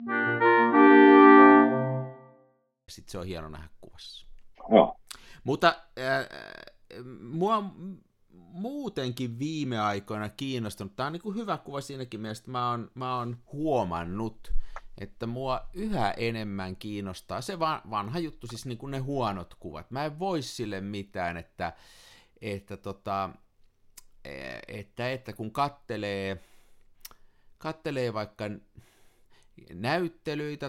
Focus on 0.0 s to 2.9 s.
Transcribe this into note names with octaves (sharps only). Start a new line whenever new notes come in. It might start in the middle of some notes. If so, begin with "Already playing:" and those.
Already playing: A#3
A#2 D4 G4
A#2
A#2 F4 A#4
A#3
A#3 D4 G4
A#3
A#3
A#3
C3
A#3
C3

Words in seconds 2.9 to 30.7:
sitten se on hieno nähdä kuvassa. Joo. Mutta äh, mua muutenkin viime aikoina kiinnostunut. Tämä on niin kuin hyvä kuva siinäkin mielessä, mä oon, mä oon huomannut, että mua yhä enemmän kiinnostaa se vanha juttu, siis niin kuin ne huonot kuvat. Mä en voi sille mitään, että, että, tota, että, että kun kattelee, kattelee vaikka näyttelyitä